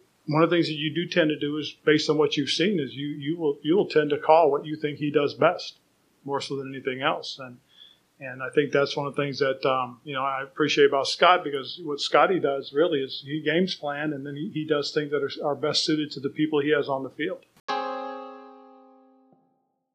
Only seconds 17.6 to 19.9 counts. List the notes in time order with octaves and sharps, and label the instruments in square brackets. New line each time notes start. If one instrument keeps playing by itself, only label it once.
[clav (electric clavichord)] C4 G#4 C5 C#5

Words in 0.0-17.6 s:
one of the things that you do tend to do is based on what you've seen is you you will you will tend to call what you think he does best more so than anything else and and I think that's one of the things that um, you know I appreciate about Scott because what Scotty does really is he games plan and then he, he does things that are, are best suited to the people he has on the field.